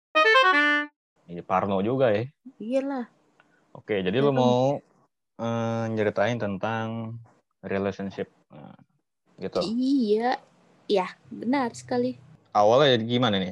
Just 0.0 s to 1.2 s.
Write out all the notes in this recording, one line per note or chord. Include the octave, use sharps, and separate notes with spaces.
D#5
A4
C5
F#4
D4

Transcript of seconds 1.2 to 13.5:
Iya, Parno juga ya. Iyalah. Oke, jadi lo mau eh, nyeritain tentang relationship, Nah, gitu. Iya. Ya, benar sekali. Awalnya gimana nih?